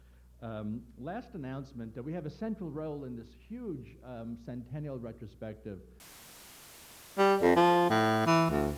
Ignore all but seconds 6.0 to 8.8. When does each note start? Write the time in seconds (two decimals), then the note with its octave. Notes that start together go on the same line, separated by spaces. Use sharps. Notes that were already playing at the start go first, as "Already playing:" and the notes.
7.18 G3
7.42 F2
7.56 F3
7.90 A2
8.26 E3
8.50 D2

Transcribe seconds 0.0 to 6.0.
Um, last announcement, uh, we have a central role in this huge um, centennial retrospective